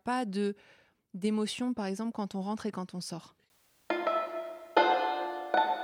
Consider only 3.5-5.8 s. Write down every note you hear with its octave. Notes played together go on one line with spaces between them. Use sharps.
F4
E5
D4 F4 C5 F#5
F#5 A5